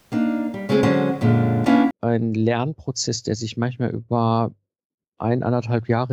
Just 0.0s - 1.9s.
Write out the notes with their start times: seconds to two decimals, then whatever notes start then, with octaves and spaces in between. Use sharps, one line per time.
0.12 A#3 D4 D#4
0.54 G3
0.69 C#3 G#3 A3 C4 G#4
0.83 D3 F#3 G#3 C#4 G#4 C5
1.21 F#2 A#2 D3 G#3
1.66 A#3 B3 C#4 D4 E4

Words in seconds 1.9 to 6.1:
ein Lernprozess, der sich manchmal über ein, anderthalb Jahre